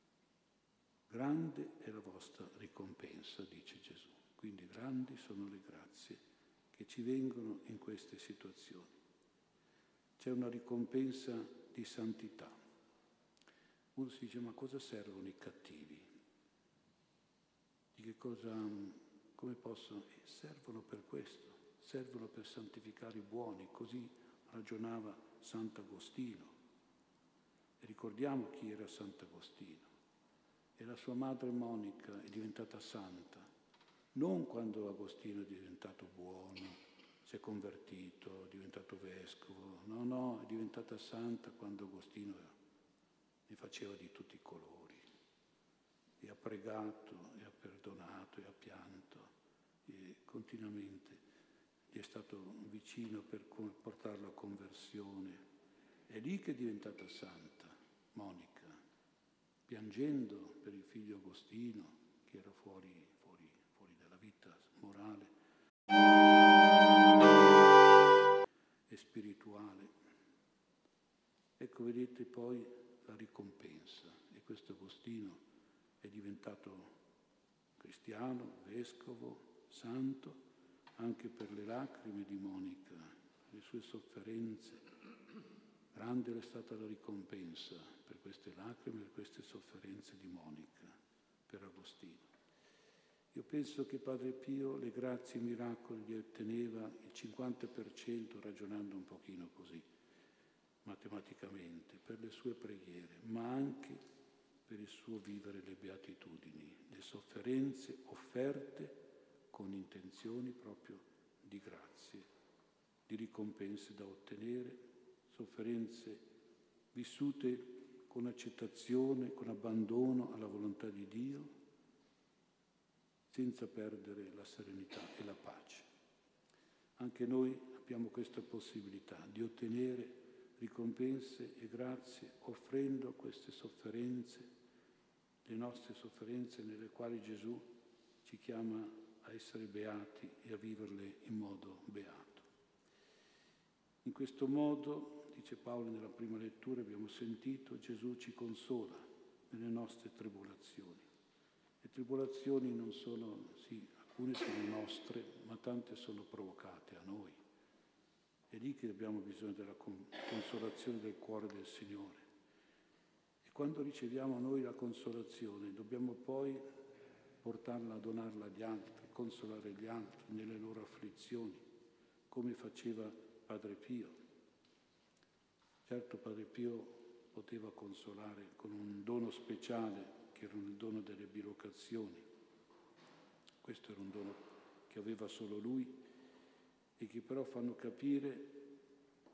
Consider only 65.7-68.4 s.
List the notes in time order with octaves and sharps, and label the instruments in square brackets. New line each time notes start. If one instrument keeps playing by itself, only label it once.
[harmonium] G3 G#3 D#4 [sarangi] G5
[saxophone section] D3 G4 [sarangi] B4